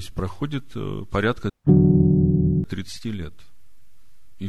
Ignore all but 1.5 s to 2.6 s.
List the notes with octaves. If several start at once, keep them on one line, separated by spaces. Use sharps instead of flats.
D#1 E2 D3 F#3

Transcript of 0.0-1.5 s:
есть проходит э, порядка